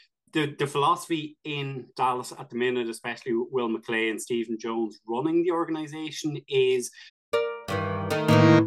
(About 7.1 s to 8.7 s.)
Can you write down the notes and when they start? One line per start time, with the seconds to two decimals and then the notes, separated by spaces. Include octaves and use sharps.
7.33 A#4 D5
7.68 G2 D#3 E3
8.11 D#3 A3 D#4
8.28 A2 D#3 E3 A#3 E4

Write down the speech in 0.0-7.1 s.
the, the philosophy in Dallas at the minute, especially with Will McClay and Stephen Jones running the organization, is